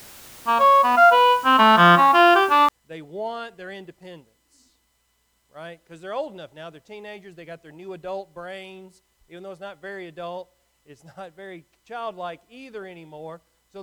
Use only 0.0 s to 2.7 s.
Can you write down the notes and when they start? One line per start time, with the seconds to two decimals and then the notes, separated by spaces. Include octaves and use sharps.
0.47 A#3
0.60 C#5
0.84 B3
0.97 F5
1.12 B4
1.45 C4
1.59 A3
1.77 F3
1.97 C#4
2.14 F4
2.35 G4
2.50 D4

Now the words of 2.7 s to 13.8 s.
they want their independence, right? Because they're old enough now. They're teenagers. They got their new adult brains, even though it's not very adult. It's not very childlike either anymore, so